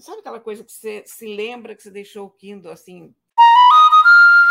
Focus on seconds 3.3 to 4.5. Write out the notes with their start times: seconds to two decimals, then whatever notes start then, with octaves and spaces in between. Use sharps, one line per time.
3.38 A#5
3.55 B5
3.71 D#6
3.91 D#6
4.04 F6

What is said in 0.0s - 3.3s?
sabe aquela coisa que você se lembra que você deixou o Kindle assim,